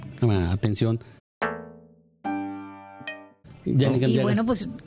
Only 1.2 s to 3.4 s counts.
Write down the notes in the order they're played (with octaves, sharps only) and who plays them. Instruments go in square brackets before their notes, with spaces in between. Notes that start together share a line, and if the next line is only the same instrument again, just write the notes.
[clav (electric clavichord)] E2 A3 A#3
[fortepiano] G2 G5
[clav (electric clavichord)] D#5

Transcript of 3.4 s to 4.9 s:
Ya no. Y bueno, pues